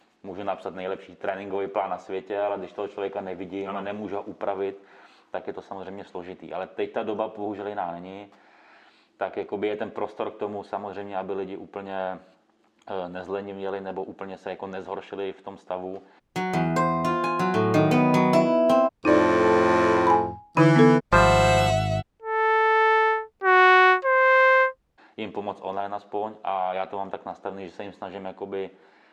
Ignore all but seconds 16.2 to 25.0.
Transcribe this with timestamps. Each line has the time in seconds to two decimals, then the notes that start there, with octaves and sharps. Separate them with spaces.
16.36 F#3
16.53 E2
16.76 C5
17.04 F4
17.24 G#5
17.39 F#3
17.54 A2
17.74 D#3
17.91 B3
18.14 F#3
18.33 E4
18.69 C4
19.05 F2 A2 D#4 D5
20.07 G#5 B5
20.57 D3 E3 D#4 B5
20.76 B3 A4
21.13 G#1 F3 G3 C5 E5 F#5
22.22 A4
23.44 F#4
24.05 C5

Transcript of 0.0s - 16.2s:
můžu napsat nejlepší tréninkový plán na světě, ale když toho člověka nevidím a nemůžu ho upravit, tak je to samozřejmě složitý. Ale teď ta doba bohužel jiná není, tak jakoby je ten prostor k tomu samozřejmě, aby lidi úplně eh, nezlenivěli nebo úplně se jako nezhoršili v tom stavu,